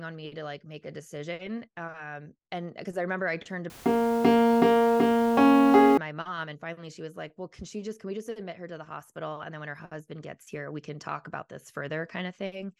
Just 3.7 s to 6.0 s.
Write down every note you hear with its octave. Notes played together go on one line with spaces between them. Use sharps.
A#3
A#3
A#3
A#3
C#4
G#4